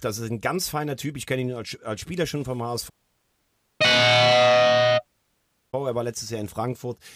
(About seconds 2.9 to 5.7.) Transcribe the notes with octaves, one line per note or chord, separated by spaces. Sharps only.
D#5 F#5